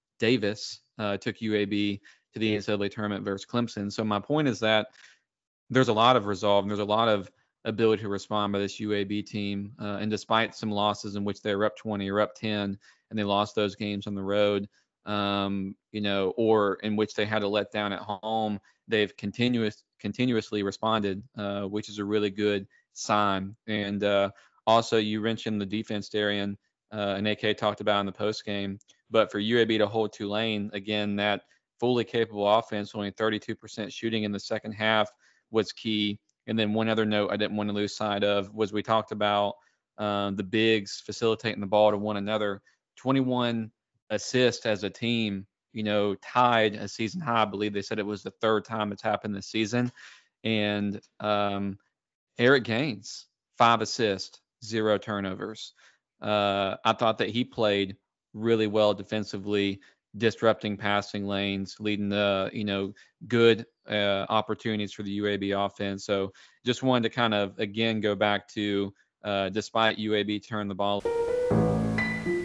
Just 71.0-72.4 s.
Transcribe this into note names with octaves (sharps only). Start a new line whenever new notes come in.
A#4
B4
A1
B6
F3